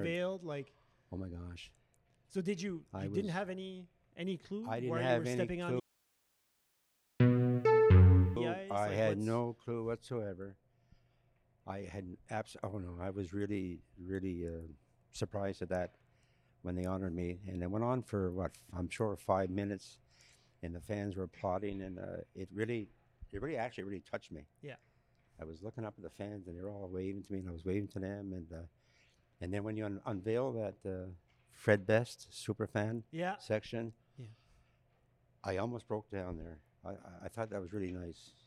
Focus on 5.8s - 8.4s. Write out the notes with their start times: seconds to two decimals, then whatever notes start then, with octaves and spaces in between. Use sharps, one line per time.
7.20 B2
7.65 A4
7.90 F#2